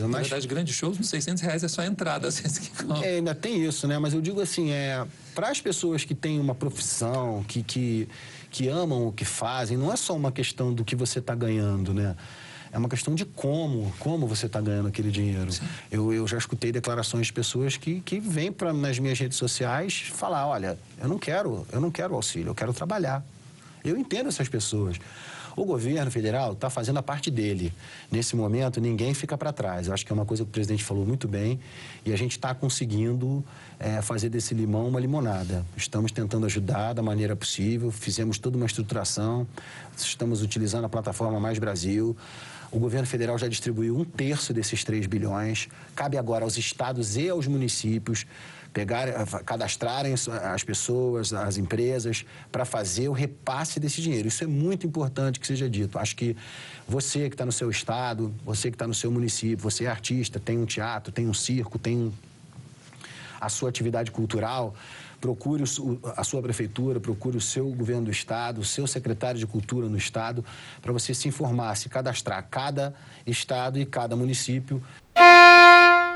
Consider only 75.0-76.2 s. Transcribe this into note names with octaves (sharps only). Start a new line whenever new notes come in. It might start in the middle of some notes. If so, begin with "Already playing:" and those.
F4